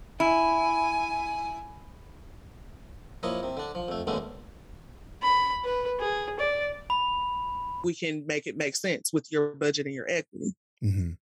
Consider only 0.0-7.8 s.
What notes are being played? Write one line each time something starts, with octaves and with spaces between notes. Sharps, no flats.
E4 G#5
F3 A#3 E4 C#5 D#5
C3
D3 D4
F3
F2 A3
D#2 B2 D3 G#3 A3 C#4
B5
B4
G#4
D5
B5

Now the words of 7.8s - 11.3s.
we can make it make sense with your budget and your equity? Mm-hmm.